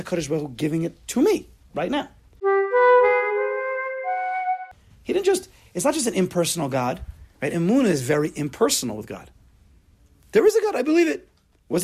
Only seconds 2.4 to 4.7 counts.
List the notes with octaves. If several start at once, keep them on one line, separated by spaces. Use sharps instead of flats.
G4
B4
G#4
C5
F#5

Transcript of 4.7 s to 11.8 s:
He didn't just, it's not just an impersonal God, right? Emunah is very impersonal with God. There is a God, I believe it. What's